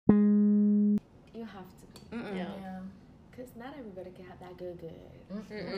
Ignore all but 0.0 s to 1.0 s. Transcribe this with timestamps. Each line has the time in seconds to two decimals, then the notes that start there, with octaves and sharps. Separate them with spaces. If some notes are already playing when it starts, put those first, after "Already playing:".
0.09 G#3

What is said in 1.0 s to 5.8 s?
You have to be. Mm-mm. Yeah. Yeah. Because not everybody can have that good good. Mm-mm.